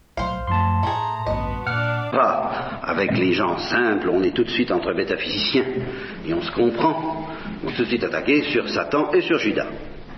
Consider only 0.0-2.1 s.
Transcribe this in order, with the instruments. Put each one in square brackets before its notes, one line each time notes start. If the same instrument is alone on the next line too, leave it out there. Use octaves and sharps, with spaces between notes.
[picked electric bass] B1 A2 F#3 [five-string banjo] C5 F5
[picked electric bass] F#2 F3 A3 [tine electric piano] A5 C6
[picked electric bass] A2 [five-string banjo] A3 G#4 [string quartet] A#5
[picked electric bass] A1 D2 G2 [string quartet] B3 F#4 B4 [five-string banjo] D#5
[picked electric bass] A#2 [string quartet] D4 D5 [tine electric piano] F#5 F6